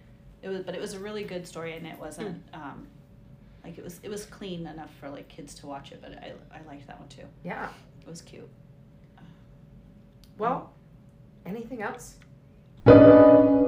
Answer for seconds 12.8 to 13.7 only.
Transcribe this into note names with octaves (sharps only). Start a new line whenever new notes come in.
C#4 D4 B4 D5 D#5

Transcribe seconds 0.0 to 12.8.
it was but it was a really good story and it wasn't mm. um like it was it was clean enough for like kids to watch it, but I I liked that one too. Yeah. It was cute. Well, anything else?